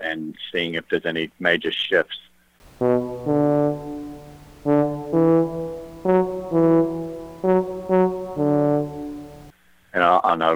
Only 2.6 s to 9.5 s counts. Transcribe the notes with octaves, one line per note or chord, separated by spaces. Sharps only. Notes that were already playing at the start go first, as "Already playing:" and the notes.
B2
D3
D3
E3
F#3
E3
F#3
F#3
D3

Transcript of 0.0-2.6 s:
and seeing if there's any major shifts